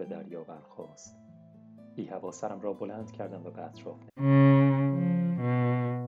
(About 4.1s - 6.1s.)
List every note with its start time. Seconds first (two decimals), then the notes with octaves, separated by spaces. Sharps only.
4.20 C#3
4.91 F3
5.40 B2